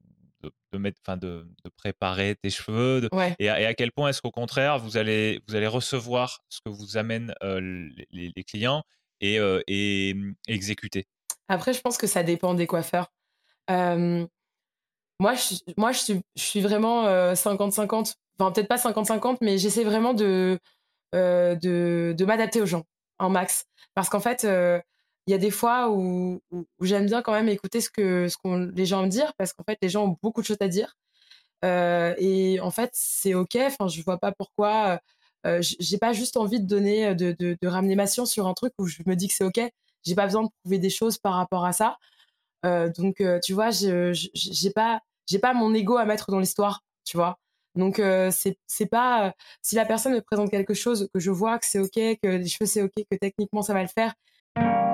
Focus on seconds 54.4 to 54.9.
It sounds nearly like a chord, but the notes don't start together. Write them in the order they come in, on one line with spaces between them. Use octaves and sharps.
A#3 G3 C#4